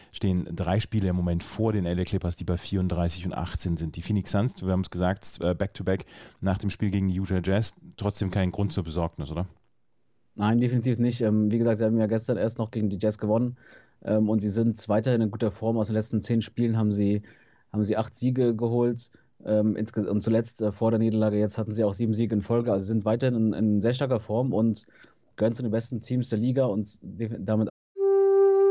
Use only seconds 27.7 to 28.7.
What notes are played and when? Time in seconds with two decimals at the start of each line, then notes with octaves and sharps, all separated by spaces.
27.97 G4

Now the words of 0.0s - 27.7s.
stehen drei Spiele im Moment vor den LA Clippers, die bei 34 und 18 sind. Die Phoenix Suns, wir haben es gesagt, äh, back-to-back -back nach dem Spiel gegen die Utah Jazz, trotzdem kein Grund zur Besorgnis, oder? Nein, definitiv nicht. Ähm, wie gesagt, sie haben ja gestern erst noch gegen die Jazz gewonnen ähm, und sie sind weiterhin in guter Form. Aus den letzten zehn Spielen haben sie, haben sie acht Siege geholt. Ähm, und zuletzt äh, vor der Niederlage, jetzt hatten sie auch sieben Siege in Folge. Also sie sind weiterhin in, in sehr starker Form und gehören zu den besten Teams der Liga und damit